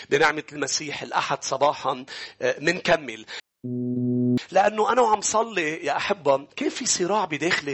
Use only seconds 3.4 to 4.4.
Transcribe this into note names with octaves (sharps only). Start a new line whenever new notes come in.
B2
B2